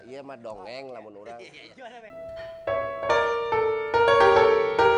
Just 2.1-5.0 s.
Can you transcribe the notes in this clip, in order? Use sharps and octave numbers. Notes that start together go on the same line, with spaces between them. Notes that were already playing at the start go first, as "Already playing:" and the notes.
Already playing: E5
C#5 E5
C#5
A#4 D5
A4
A#4
C#5
G4 A#4
A4 C#5
G4 A#4